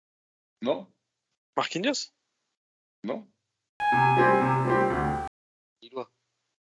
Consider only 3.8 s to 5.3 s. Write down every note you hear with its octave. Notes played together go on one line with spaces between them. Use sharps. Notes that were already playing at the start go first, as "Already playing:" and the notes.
Already playing: G#5
C3
G3 C4 G4
C3
G3 C4 G4
D2 G5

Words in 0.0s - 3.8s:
non Marquinhos? Non